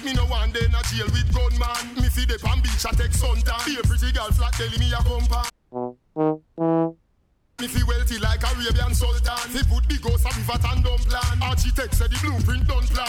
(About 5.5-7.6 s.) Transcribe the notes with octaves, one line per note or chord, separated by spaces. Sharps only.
B2
D#3
E3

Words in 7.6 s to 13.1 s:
Me fi wealthy like Arabian Sultan. Fi put the ghost a river and dump plan. Architect say the blueprint done plan.